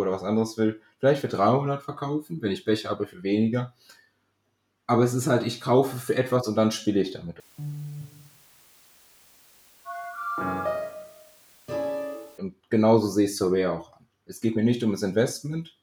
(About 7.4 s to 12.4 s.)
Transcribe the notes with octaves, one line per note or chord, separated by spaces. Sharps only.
D3
F5 C#6 F#6
D6 F6
F#2 E3
D#5 E5
C#4 E4 F4 G#4 A4 D5